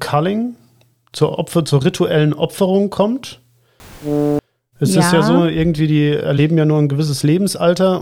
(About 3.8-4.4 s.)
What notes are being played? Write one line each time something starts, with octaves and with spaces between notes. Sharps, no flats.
D3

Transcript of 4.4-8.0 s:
es ja. ist ja so, irgendwie, die erleben ja nur ein gewisses Lebensalter